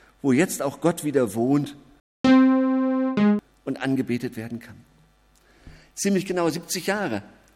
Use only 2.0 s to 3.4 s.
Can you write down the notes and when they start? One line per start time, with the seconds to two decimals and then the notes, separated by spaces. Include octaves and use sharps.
2.24 C4
3.17 G#3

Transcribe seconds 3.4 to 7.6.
und angebetet werden kann. Ziemlich genau 70 Jahre